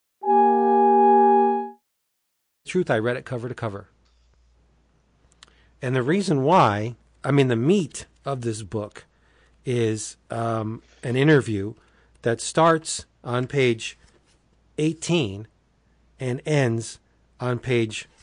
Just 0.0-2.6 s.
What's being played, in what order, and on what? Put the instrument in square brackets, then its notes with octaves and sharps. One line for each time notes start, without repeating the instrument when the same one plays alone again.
[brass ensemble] A#3 G4 G#5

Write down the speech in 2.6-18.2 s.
truth, I read it cover to cover. And the reason why, I mean, the meat of this book is um, an interview that starts on page 18 and ends on page